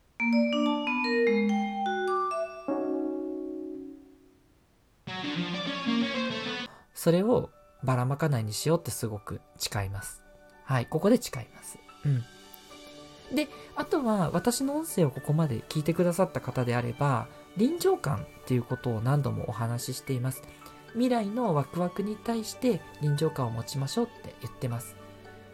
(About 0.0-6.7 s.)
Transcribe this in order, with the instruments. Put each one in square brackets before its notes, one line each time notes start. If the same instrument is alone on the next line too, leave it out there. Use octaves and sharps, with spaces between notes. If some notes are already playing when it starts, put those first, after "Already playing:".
[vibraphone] A#3
D5
D4
A5
B3
A#4
G#3
G5
F#4
D6
E5
[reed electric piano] C#4 D#4 F#4
[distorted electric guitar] F#3
D3
F3
D5
C#4
A#3
C#4
C5
A3
B3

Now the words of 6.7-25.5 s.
それをばらまかないにしようってすごく誓います。はい、ここで誓います。うん。で、あとは私の音声をここまで聞いてくださった方であれば、臨場感っていうことを何度もお話ししています。未来のワクワクに対して臨場感を持ちましょうって言ってます。